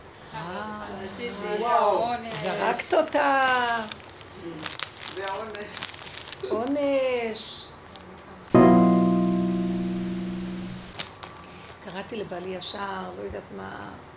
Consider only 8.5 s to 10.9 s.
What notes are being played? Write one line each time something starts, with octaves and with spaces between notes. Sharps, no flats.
B2 F#3 E4 F4 D#5 C6